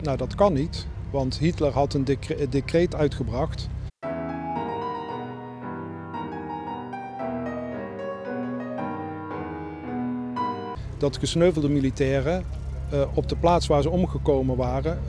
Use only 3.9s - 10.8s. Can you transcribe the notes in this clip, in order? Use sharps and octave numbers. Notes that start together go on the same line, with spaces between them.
E2 C#3 E3 E5
G#5
G#2 D#3 G3 A#3 A#5
A#5
B5
A#5
B2 G#3 B3 A#5
G2 E3 G3 B3
E2 D#3 G3 A#3 A#5
G#5
A#5
B2 G3 B3 A#5
G5
E2 B2 A#3 E5
D#5
G#2 G3 A#3 C#5
C#5
B2 G#3 B3 B4
C#5
D#5
G2 D#3 A#3 G5
E2 D#3 G#3 B3
B2 G#3 B3
G#2 G3 A#3 B5